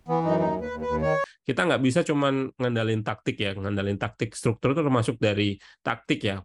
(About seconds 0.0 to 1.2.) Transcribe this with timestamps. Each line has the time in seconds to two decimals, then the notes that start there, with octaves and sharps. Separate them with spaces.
0.08 E3 B3
0.23 F#2 D#4
0.40 D#2 D#4
0.55 D#2
0.61 B4
0.70 D#2
0.81 B4
0.87 D#2
1.02 D#3 C#5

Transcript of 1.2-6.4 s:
Kita nggak bisa cuman ngandalin taktik ya, ngandalin taktik struktur itu termasuk dari taktik ya.